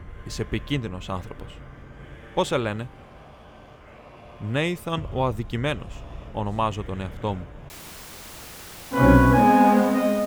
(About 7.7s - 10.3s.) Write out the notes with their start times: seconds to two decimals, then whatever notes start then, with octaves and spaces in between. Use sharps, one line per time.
8.93 B1 C3 C#4 B4
9.33 G#3 B3 C4 G#5
9.94 D#5